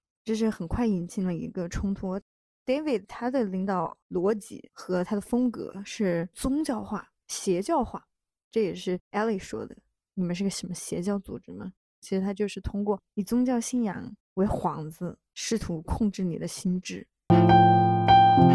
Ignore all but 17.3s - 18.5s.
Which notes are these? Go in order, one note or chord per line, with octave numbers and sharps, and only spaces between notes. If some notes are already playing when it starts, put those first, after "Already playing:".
Already playing: A2 F3 G5
G5
G5
C3 F3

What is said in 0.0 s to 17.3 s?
就是很快引进了一个冲突。David 他的领导逻辑和他的风格是宗教化、邪教化，这也是 Ellie 说的。你们是个什么邪教组织吗？其实他就是通过以宗教信仰为幌子，试图控制你的心智。